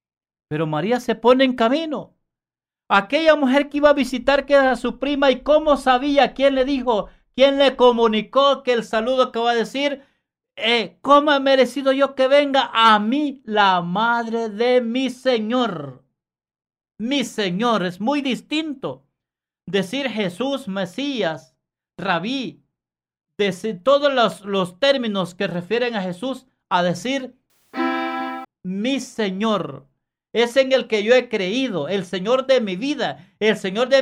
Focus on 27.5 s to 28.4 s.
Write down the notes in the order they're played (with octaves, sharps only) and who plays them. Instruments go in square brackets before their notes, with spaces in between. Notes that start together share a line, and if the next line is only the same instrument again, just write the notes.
[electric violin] C4 E4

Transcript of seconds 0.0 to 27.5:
Pero María se pone en camino. Aquella mujer que iba a visitar que era su prima y cómo sabía quién le dijo, quién le comunicó que el saludo que va a decir, eh, ¿cómo he merecido yo que venga a mí la madre de mi Señor? Mi Señor es muy distinto. Decir Jesús, Mesías, Rabí, decir todos los, los términos que refieren a Jesús, a decir